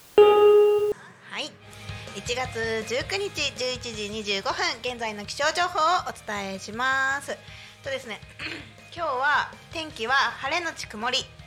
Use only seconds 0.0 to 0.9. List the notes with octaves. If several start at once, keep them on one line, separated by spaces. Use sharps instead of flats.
G#4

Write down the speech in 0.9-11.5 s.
はい。1月 19日11時25分現在の気象情報をお伝えします。とですね、今日は天気は晴れのち曇り。